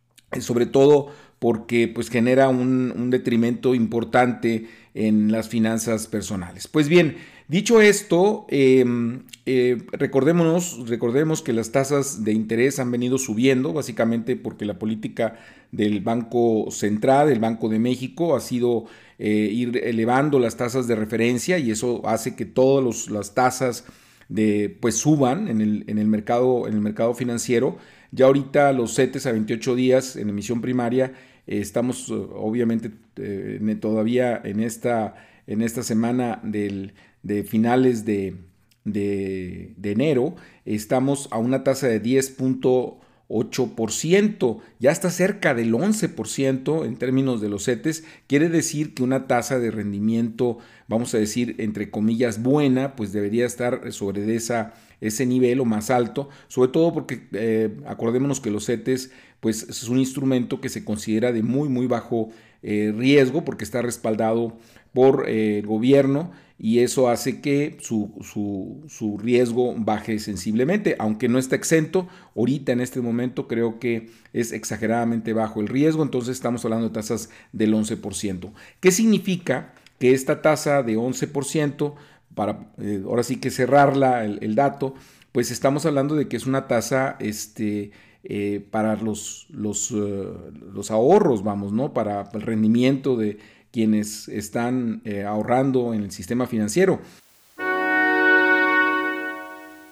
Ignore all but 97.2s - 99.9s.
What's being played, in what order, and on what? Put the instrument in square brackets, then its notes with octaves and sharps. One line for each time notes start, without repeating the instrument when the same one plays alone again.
[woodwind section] F#2 D#4 F#4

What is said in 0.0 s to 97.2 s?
sobre todo porque pues genera un, detrimento importante en las finanzas personales. Pues bien, dicho esto, em, eh, recordémonos, recordemos que las tasas de interés han venido subiendo, básicamente porque la política del Banco Central, del Banco de México, ha sido eh, ir elevando las tasas de referencia y eso hace que todas las tasas de, pues suban en el, en el, mercado, en el mercado financiero. Ya ahorita los CETES a 28 días en emisión primaria estamos eh, obviamente eh, todavía en esta, en esta semana del, de finales de, de, enero. Estamos a una tasa de 10.8%, ya está cerca del 11% en términos de los CETES, quiere decir que una tasa de rendimiento, vamos a decir, entre comillas, buena, pues debería estar sobre esa, ese nivel o más alto, sobre todo porque eh, acordémonos que los CETES pues es un instrumento que se considera de muy muy bajo eh, riesgo porque está respaldado por eh, el gobierno y eso hace que su, su, riesgo baje sensiblemente, aunque no está exento, ahorita en este momento creo que es exageradamente bajo el riesgo, entonces estamos hablando de tasas del 11%. ¿Qué significa que esta tasa de 11%, para eh, ahora sí que cerrarla el, el dato, pues estamos hablando de que es una tasa este, eh, para los, los, eh, los, ahorros, vamos, ¿no? Para el rendimiento de quienes están eh, ahorrando en el sistema financiero.